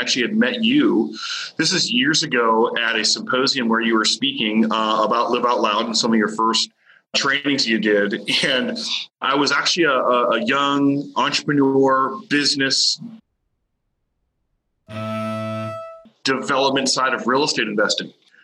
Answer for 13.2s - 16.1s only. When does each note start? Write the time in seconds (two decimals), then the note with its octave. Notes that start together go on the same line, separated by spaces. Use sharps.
14.89 A2 E4 E5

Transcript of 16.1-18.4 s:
development side of real estate investing.